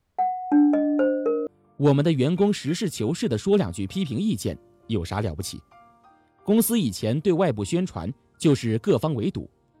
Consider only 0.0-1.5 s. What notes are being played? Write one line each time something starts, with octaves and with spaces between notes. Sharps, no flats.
F#5
D4
D#5
C5
A#4